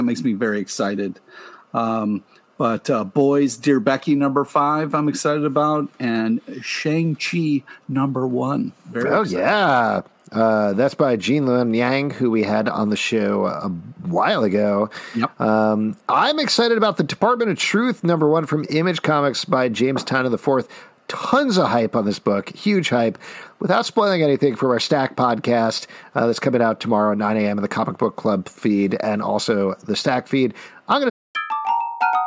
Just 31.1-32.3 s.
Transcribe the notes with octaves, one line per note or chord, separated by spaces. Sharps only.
D#6 E6 G#6 A6 D7 G7
A5 D6
G5 A5 A#5
E7
F#5 A5 A#5 F6 F#6 D#7
F#5 D#6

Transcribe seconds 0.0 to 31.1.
makes me very excited. Um, but uh, Boys, Dear Becky number five, I'm excited about. And Shang-Chi number one. Very oh excited. yeah, uh, that's by Gene Luen Yang, who we had on the show a while ago. Yep. Um, I'm excited about the Department of Truth number one from Image Comics by James Tynion the Fourth. Tons of hype on this book, huge hype. Without spoiling anything from our Stack podcast uh, that's coming out tomorrow at 9 a.m. in the Comic Book Club feed and also the Stack feed, I'm going